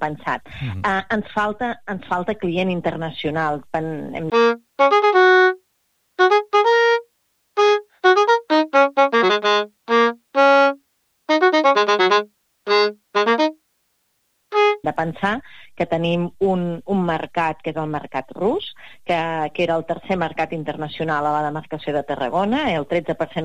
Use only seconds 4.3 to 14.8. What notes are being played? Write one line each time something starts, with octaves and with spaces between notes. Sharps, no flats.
A#3
C#4
G#4
G#4
F#4
F#4
G#4
G#4
A#4
G#4
F#4
G#4
A#4
D#4
C#4
C#4
A#3
F#3
G#3
G#3
A#3
C#4
D#4
F#4
D#4
C#4
G#3
G#3
F#3
G#3
G#3
G#3
A#3
D#4
G#4